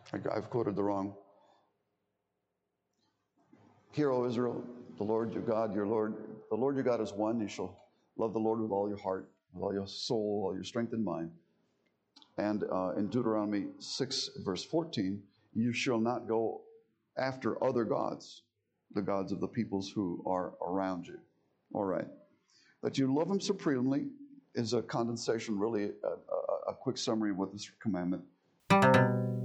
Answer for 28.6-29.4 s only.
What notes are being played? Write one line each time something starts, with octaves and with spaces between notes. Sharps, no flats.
G3
C3
B2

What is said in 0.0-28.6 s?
I've quoted the wrong. Hear, O Israel, the Lord your God, your Lord, the Lord your God is one. You shall love the Lord with all your heart, with all your soul, all your strength and mind. And uh, in Deuteronomy 6, verse 14, you shall not go after other gods, the gods of the peoples who are around you. All right. That you love them supremely is a condensation, really, a, a, a quick summary of what this commandment